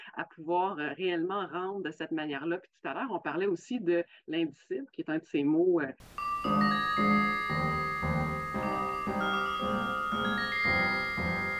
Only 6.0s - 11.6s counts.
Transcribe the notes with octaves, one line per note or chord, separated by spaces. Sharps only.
D6
G#1 G#2 F3 G#3 D4 D#6
A#6
G#6
A#6
G#1 G#2 F3 G#3 D4 C7
F1 D#2 D#3 G3 C4 A#6
F1 D#2 D#3 G3 C4
C2 C3 G3 C4 D#4
D6
D#6
D6
C2 C3 G3 C4 D#4 D6
F6
D6
D#6
C2 A#2 G#3 C4
C2 A#2 G#3 C4 F6
G#6
A#6
C7
G1 F2 C3 G3 C4 A#6
G1 F2 C3 G3 C4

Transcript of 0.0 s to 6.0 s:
à pouvoir euh, réellement rendre de cette manière-là. Puis tout à l'heure, on parlait aussi de l'indicible, qui est un de ces mots